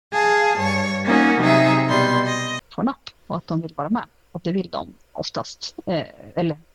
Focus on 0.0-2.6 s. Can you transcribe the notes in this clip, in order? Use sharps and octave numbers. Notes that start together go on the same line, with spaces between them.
G#4 F5 A5
G2 C#5
A#3 C#4 D#4 F#4
C3 F#3 D#4 G#4 E5
B2 G3 C6
D#5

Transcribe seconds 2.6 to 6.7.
på en app och att de vill vara med. Och det vill de oftast. Eh, eller